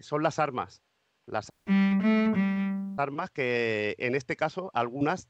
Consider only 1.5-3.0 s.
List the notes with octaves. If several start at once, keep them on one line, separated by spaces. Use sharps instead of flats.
G3
A3
G3